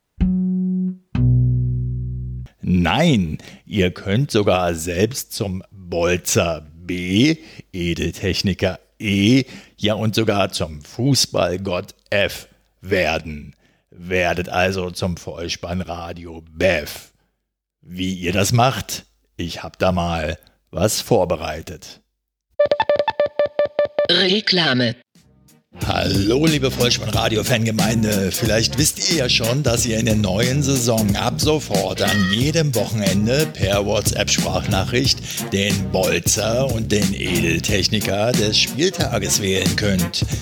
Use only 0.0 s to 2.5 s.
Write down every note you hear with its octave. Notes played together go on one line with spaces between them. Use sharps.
F#3
B1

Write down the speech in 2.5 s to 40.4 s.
nein, ihr könnt sogar selbst zum Bolzer B, Edeltechniker E, ja und sogar zum Fußballgott F werden. Werdet also zum Vollspannradio BEF. Wie ihr das macht, ich hab da mal was vorbereitet. Reklame Hallo, liebe Vollspann-Radio-Fangemeinde. Vielleicht wisst ihr ja schon, dass ihr in der neuen Saison ab sofort an jedem Wochenende per WhatsApp-Sprachnachricht den Bolzer und den Edeltechniker des Spieltages wählen könnt.